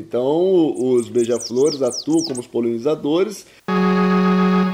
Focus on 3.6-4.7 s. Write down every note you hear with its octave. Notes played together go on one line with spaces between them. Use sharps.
F#3 G#4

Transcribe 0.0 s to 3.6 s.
Então, os beija-flores atuam como os polinizadores,